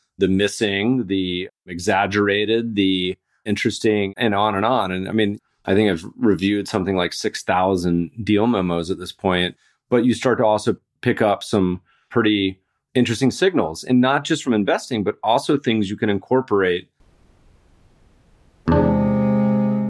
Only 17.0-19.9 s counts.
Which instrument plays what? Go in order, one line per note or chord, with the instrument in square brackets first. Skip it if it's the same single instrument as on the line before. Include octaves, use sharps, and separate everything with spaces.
[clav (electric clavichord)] E2 D4 [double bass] C3 G#3